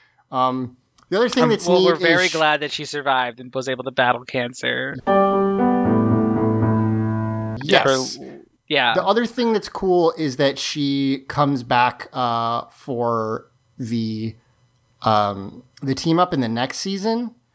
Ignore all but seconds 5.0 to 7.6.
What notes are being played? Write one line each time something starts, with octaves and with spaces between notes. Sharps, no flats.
G3 D5 G5
G3
B3
A2
A2
A2
A2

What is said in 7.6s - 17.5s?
Yes. Her- yeah. the other thing that's cool is that she comes back uh, for the um, the team up in the next season.